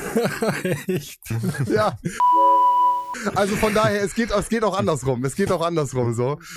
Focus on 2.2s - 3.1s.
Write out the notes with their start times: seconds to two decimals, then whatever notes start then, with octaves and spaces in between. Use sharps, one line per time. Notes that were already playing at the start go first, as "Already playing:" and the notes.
Already playing: B5
2.31 E4 G#4 C#5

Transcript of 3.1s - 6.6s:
also von daher, es geht, es geht auch andersrum. Es geht auch andersrum so.